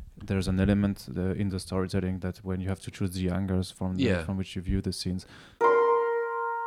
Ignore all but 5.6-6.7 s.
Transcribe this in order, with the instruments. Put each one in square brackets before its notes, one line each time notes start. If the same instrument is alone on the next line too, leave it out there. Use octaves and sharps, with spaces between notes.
[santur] A#4 C6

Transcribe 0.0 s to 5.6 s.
there's an element uh, in the storytelling that when you have to choose the angles from the, Yeah. from which you view the scenes.